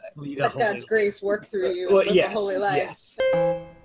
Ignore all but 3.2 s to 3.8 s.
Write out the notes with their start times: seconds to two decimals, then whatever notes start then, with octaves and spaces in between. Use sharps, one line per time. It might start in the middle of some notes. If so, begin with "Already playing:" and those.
Already playing: C5
3.33 E3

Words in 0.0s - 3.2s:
Well, you let got God's grace work through you. Well, and yes, a holy life. yes.